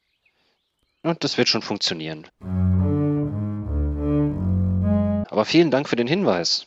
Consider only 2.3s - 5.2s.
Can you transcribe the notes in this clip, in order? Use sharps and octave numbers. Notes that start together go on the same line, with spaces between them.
F#2
D3
G#2
D2
D3
F#1
G#3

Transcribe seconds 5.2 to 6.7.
Aber vielen Dank für den Hinweis.